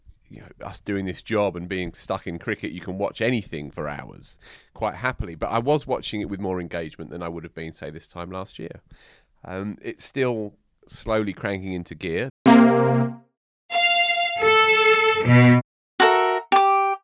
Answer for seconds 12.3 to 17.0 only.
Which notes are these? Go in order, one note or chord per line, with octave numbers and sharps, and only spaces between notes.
C3 A#3
F5
A4
B2
F#4 A4 A#4 E5
G4 D6